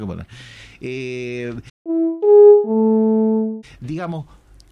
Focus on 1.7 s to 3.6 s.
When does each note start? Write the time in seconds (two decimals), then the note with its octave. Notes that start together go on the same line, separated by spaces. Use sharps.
1.86 E4
2.23 G#4
2.66 A3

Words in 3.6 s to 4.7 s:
digamos,